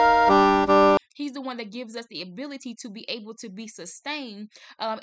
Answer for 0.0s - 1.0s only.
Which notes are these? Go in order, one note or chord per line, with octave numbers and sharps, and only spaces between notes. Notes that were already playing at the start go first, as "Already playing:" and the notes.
Already playing: D#4 A#4 F5
G3 D4 G4
G3 D4 G4